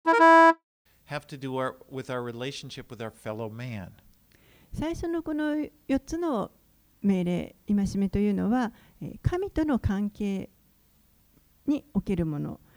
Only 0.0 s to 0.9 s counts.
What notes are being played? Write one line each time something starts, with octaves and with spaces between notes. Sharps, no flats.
E4
A#4
E4